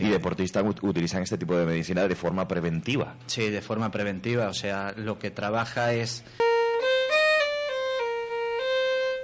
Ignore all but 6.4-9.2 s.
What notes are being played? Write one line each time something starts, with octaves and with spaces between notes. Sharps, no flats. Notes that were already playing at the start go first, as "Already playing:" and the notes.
Already playing: A#4
C5
D#5
D5
C5
A#4
A#4
C5